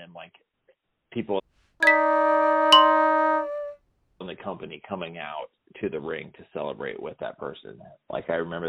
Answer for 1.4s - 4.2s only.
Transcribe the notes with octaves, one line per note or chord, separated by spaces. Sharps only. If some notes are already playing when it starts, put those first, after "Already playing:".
D#4 D5 G#6 B6
C6 F#7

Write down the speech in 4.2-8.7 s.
in the company coming out to the ring to celebrate with that person. Like I remember